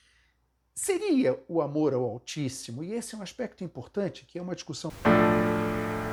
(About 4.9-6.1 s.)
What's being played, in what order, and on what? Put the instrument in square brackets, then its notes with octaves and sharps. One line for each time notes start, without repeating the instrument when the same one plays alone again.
[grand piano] B1 A2 F3 A3 D4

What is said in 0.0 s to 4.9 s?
Seria o amor ao Altíssimo, e esse é um aspecto importante, que é uma discussão